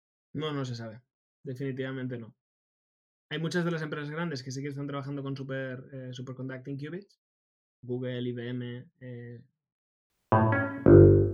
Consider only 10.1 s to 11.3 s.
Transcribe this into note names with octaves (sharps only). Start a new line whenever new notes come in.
A2
C#4
G1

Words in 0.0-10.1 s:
No, no se sabe. Definitivamente no. Hay muchas de las empresas grandes que sí que están trabajando con super, eh, superconducting qubits. Google, IBM, eh,